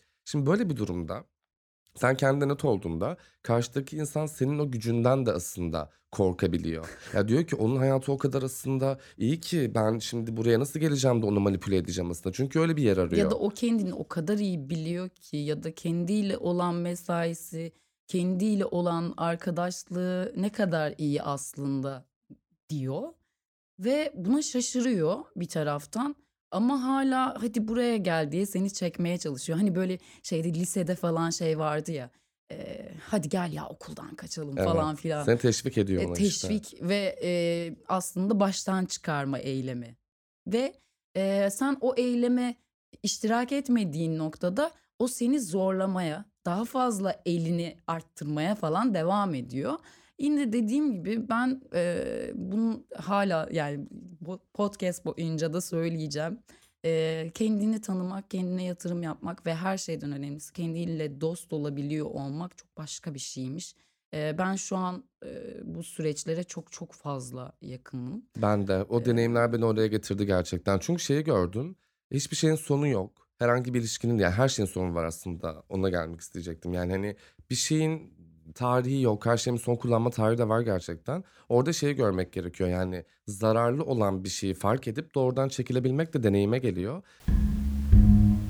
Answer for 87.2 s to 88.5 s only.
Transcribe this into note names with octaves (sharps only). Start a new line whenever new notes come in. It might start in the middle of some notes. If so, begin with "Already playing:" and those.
C#2
G#2